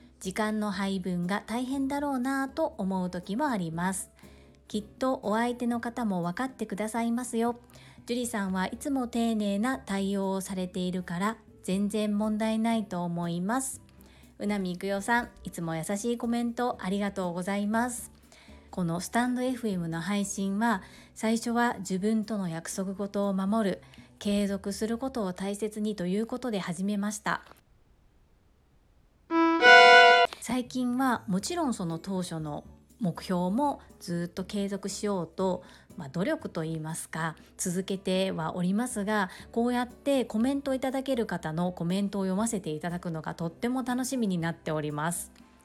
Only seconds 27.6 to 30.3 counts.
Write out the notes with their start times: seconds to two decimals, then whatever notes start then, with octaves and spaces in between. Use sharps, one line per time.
29.32 E4
29.62 B4 F5 F#5